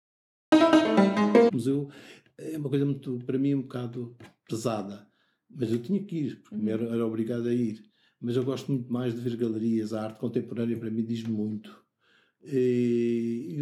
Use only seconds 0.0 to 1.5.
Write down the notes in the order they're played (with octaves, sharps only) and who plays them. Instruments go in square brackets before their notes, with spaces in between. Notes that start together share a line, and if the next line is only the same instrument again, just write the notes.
[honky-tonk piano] D#4
E4
D#4
A3
G3
G#3
A#3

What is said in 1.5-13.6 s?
Museu é uma coisa muito, para mim, um bocado pesada, mas eu tinha que ir, porque uhum. era, era obrigado a ir. Mas eu gosto muito mais de ver galerias, a arte contemporânea para mim diz muito. E,